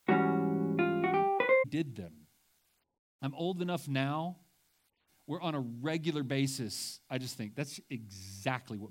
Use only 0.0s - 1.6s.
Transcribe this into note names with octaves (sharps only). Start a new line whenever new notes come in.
G#2 E3 G3 A#3 C#4 F#4
F4
F#4
G4
B4
C5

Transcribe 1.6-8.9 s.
did them. I'm old enough now where on a regular basis, I just think that's exactly what